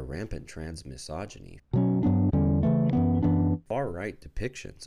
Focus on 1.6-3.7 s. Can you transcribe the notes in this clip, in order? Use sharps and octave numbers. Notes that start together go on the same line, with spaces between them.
B2 F#3 C#4
G2 F#3 B3 D4
E2 D3 G3 C#4
C#3 E3 A3
F#2 E3 B3
F#2 E3 B3 D4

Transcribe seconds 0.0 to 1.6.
rampant transmisogyny,